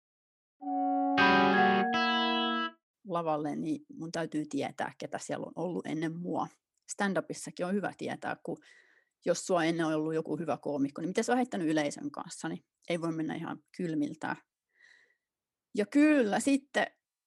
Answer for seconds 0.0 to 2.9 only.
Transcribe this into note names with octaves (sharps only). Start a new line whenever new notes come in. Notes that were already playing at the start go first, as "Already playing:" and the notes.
C#4 F#5
G3 F#4 G#4 B5 G6
A#3 F#5 G#6
E4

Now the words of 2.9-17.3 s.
lavalle, niin mun täytyy tietää, ketä siellä on ollut ennen mua. Stand-upissakin on hyvä tietää, kun jos sua ennen on ollut joku hyvä koomikko, niin miten sä heittänyt yleisön kanssa, niin ei voi mennä ihan kylmiltä. Ja kyllä, sitten